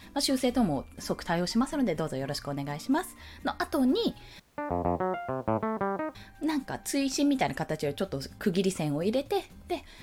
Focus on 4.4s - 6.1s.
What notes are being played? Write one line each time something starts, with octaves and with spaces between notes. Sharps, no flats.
D4
F2
F2
F#3
F5
C3
A2
A3
G3
D#4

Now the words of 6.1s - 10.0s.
なんか追伸みたいな形でちょっと区切り線を入れて、で、